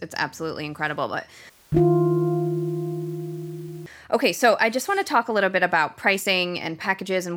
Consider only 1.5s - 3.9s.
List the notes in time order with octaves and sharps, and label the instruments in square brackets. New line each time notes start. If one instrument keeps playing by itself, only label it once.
[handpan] D#3 E4 F4